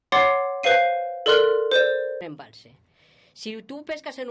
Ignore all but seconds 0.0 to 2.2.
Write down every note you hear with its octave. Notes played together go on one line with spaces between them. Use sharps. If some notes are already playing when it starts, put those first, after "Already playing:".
C#5 F#5 C6 D6 A6 C7
B4 C5 F5 C7 D#7
A4 A#4 D5 C6 F6 F#6
C5 D5